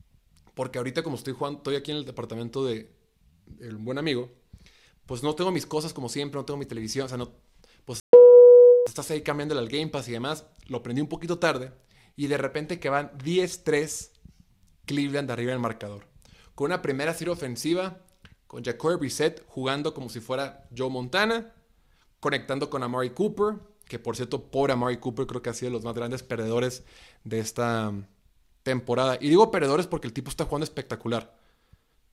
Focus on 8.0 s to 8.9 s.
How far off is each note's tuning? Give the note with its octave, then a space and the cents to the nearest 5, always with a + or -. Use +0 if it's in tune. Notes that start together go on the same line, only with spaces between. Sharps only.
B4 -20